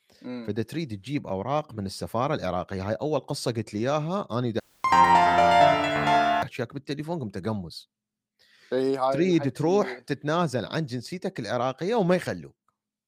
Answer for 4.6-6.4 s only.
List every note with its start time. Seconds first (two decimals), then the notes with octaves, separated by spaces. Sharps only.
4.84 C6
4.92 F2 G5 A#5
5.04 A#5
5.15 F5 A5
5.27 F2
5.38 D5 F5
5.51 F5
5.61 D3 E5
5.84 E5
5.95 D2
6.07 F5 A5